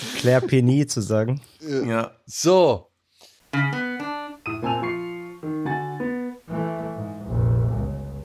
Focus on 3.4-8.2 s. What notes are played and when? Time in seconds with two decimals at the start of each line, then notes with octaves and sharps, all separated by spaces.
3.53 C#3
3.73 B3
4.00 D4
4.46 A2 D#6 D#7
4.62 A#2 C4 G#5 A5 E6 F7
4.81 F3 F4 C#6 C7
5.43 D#3
5.65 D3 F#4 F#5 G#5 A6
6.00 B3
6.48 E3 A3
6.96 G#2
7.25 F1 A#1
7.72 G1 C#2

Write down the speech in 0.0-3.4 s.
Claire Penny zu sagen. Ja. so.